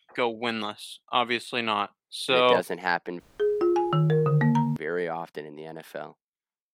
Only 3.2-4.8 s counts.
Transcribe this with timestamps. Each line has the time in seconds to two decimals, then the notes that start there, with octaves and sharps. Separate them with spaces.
3.40 G#4
3.61 F4
3.76 G#5
3.93 D#3
4.10 A#4
4.26 D3
4.41 A#3
4.55 A#5